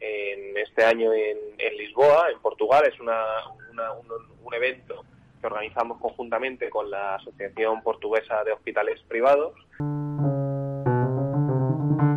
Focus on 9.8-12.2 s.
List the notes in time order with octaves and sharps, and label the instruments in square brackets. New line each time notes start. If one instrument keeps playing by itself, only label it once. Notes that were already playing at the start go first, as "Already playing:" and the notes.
Already playing: [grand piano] D3
D3
C#3
B2
C3
C#3
D3
C3
C3
D#3
D3
D#3
D3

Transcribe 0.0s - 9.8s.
en este año en, Lisboa, en Portugal. Es una, un, evento que organizamos conjuntamente con la Asociación Portuguesa de Hospitales Privados.